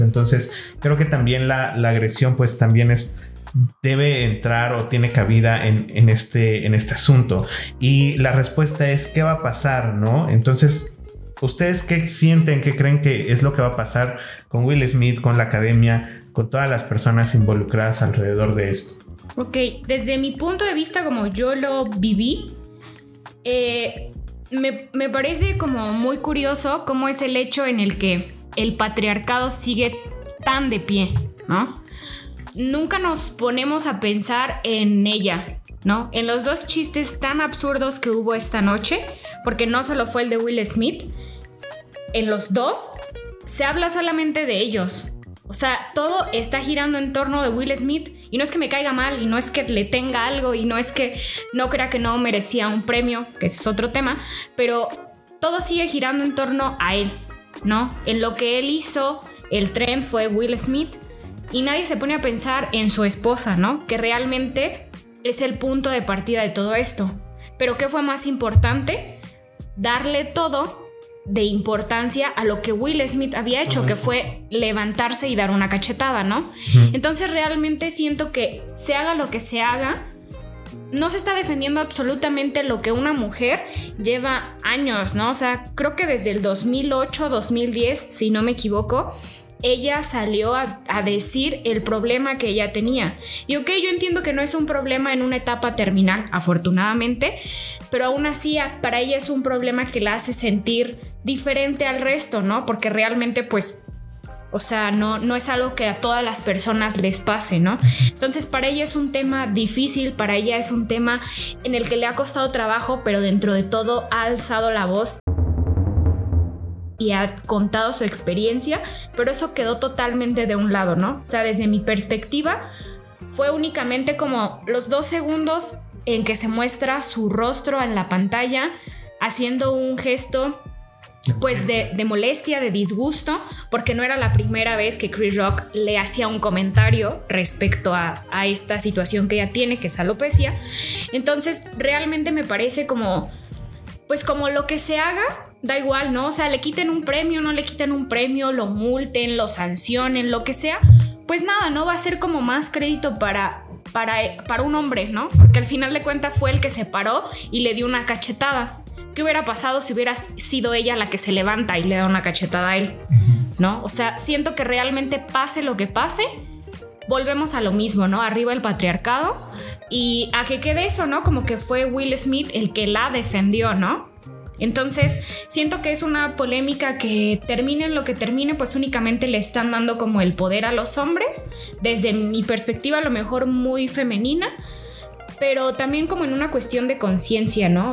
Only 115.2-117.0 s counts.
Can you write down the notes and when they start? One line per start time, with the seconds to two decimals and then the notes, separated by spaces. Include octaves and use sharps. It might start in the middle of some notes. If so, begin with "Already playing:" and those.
115.27 F#2
115.38 F2
115.47 E2
115.57 F2
115.66 F#2
115.76 G2
115.86 G#2
115.97 E2
116.06 F#2
116.32 F2